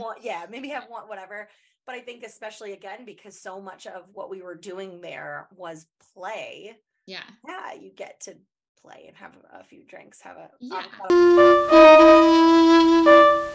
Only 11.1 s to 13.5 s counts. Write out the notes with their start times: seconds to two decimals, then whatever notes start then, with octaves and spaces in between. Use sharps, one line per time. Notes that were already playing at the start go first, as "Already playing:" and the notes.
Already playing: F4
11.37 D5
11.71 E4 D#5
11.84 D#4
11.98 E4
13.06 D5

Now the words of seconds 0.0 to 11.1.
one, yeah, maybe have one, whatever. But I think especially again because so much of what we were doing there was play. Yeah, yeah, you get to play and have a few drinks, have a, yeah.